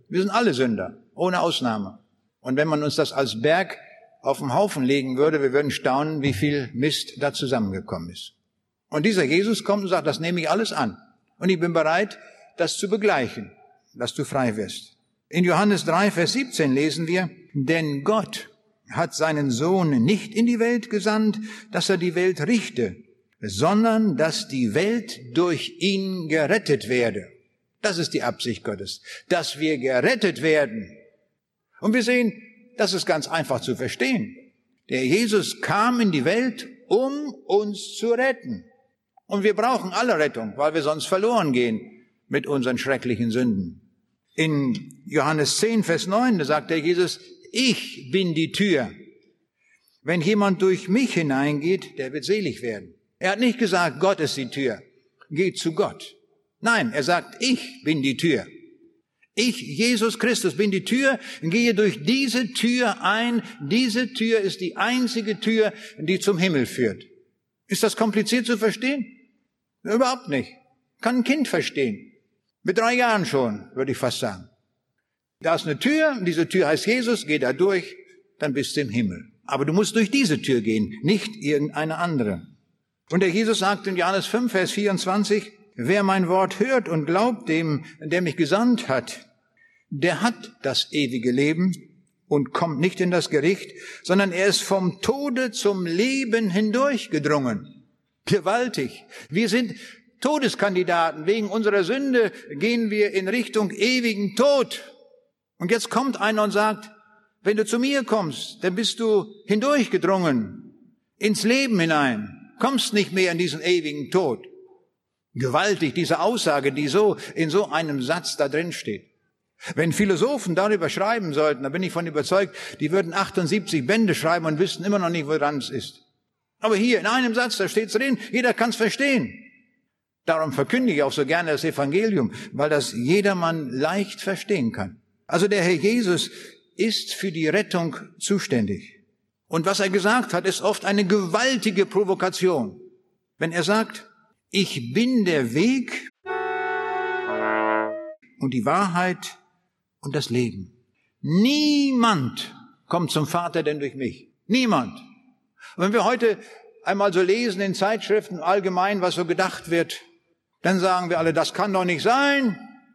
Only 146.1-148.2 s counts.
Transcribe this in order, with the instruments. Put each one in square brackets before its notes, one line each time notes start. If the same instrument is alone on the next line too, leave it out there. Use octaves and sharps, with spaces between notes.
[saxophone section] F2 F#4 [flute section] G4 A4 A5
[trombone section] A2 [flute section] E4 D#5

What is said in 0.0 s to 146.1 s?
Wir sind alle Sünder, ohne Ausnahme. Und wenn man uns das als Berg auf den Haufen legen würde, wir würden staunen, wie viel Mist da zusammengekommen ist. Und dieser Jesus kommt und sagt, das nehme ich alles an. Und ich bin bereit, das zu begleichen, dass du frei wirst. In Johannes 3, Vers 17 lesen wir, denn Gott hat seinen Sohn nicht in die Welt gesandt, dass er die Welt richte, sondern dass die Welt durch ihn gerettet werde. Das ist die Absicht Gottes, dass wir gerettet werden. Und wir sehen, das ist ganz einfach zu verstehen. Der Jesus kam in die Welt, um uns zu retten. Und wir brauchen alle Rettung, weil wir sonst verloren gehen mit unseren schrecklichen Sünden. In Johannes 10, Vers 9, da sagt der Jesus, ich bin die Tür. Wenn jemand durch mich hineingeht, der wird selig werden. Er hat nicht gesagt, Gott ist die Tür. Geht zu Gott. Nein, er sagt, ich bin die Tür. Ich, Jesus Christus, bin die Tür, gehe durch diese Tür ein. Diese Tür ist die einzige Tür, die zum Himmel führt. Ist das kompliziert zu verstehen? Überhaupt nicht. Kann ein Kind verstehen. Mit drei Jahren schon, würde ich fast sagen. Da ist eine Tür, diese Tür heißt Jesus, geh da durch, dann bist du im Himmel. Aber du musst durch diese Tür gehen, nicht irgendeine andere. Und der Jesus sagt in Johannes 5, Vers 24, wer mein Wort hört und glaubt dem, der mich gesandt hat, der hat das ewige Leben und kommt nicht in das Gericht, sondern er ist vom Tode zum Leben hindurchgedrungen. Gewaltig. Wir sind Todeskandidaten. Wegen unserer Sünde gehen wir in Richtung ewigen Tod. Und jetzt kommt einer und sagt, wenn du zu mir kommst, dann bist du hindurchgedrungen ins Leben hinein, kommst nicht mehr in diesen ewigen Tod. Gewaltig, diese Aussage, die so in so einem Satz da drin steht. Wenn Philosophen darüber schreiben sollten, dann bin ich von überzeugt, die würden 78 Bände schreiben und wüssten immer noch nicht, woran es ist. Aber hier in einem Satz, da steht's drin, jeder kann es verstehen. Darum verkündige ich auch so gerne das Evangelium, weil das jedermann leicht verstehen kann. Also der Herr Jesus ist für die Rettung zuständig. Und was er gesagt hat, ist oft eine gewaltige Provokation. Wenn er sagt, ich bin der Weg